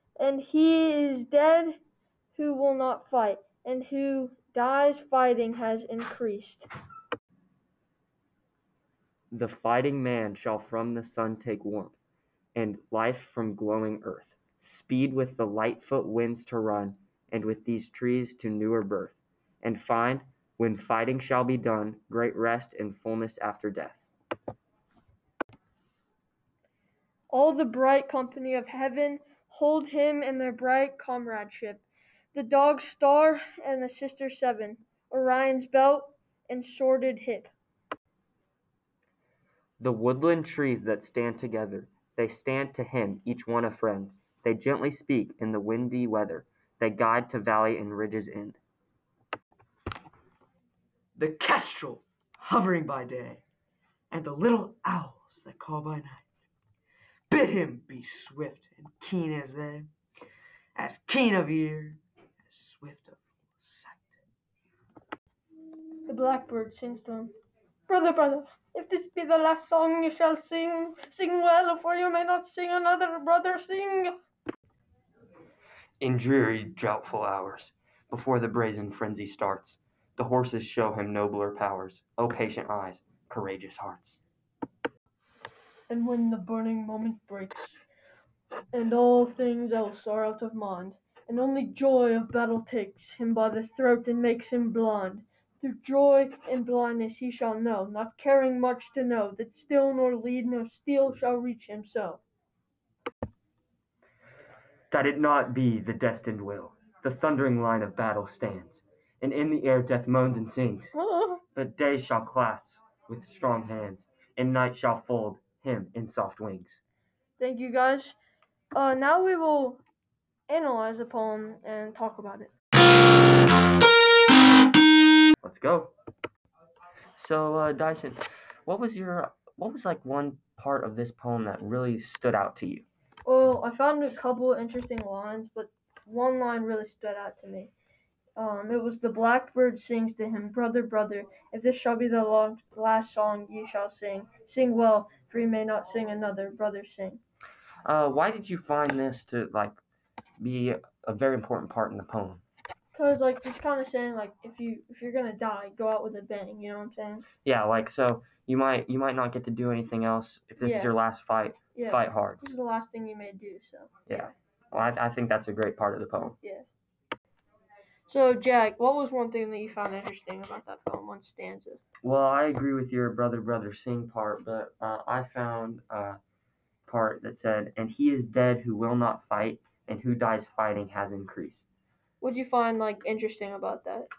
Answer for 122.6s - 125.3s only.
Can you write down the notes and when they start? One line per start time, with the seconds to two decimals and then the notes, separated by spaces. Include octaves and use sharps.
122.74 C2 F4
123.49 F2
123.82 A#4 A#5
124.29 C4 D#4
124.75 D#4